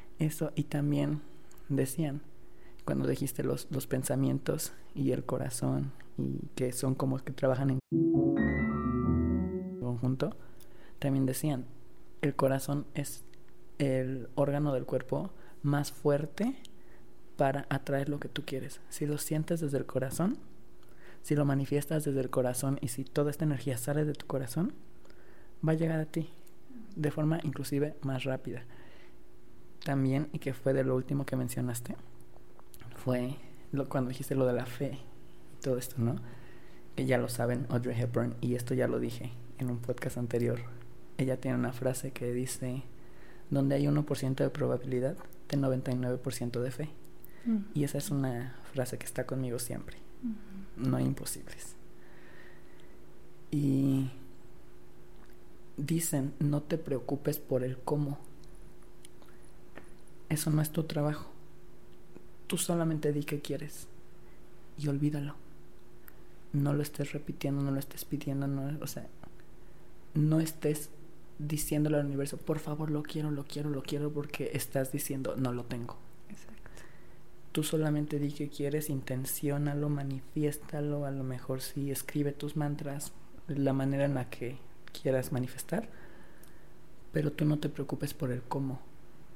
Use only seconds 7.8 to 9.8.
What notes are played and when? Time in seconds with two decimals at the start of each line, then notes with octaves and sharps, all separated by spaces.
7.91 E3
8.14 C#3
8.36 D2 A#6
8.48 B6
8.58 D2 E6
8.70 D6
8.81 B2
9.03 E2
9.25 F#3
9.48 F#3